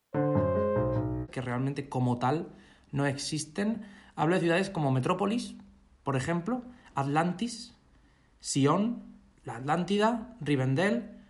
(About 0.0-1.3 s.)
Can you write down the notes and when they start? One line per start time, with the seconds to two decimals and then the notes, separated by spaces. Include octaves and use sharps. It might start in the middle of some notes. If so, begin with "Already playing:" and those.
0.14 D3 C5
0.35 F#2
0.55 G#3
0.76 B1
0.96 B1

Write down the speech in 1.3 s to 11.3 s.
que realmente como tal no existen. Hablo de ciudades como Metrópolis, por ejemplo, Atlantis, Sion, la Atlántida, Rivendell,